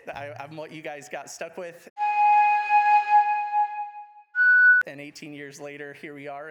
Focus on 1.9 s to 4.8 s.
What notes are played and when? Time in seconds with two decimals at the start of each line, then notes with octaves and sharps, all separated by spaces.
1.98 G#5
4.35 F#6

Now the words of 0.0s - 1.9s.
I, am what you guys got stuck with.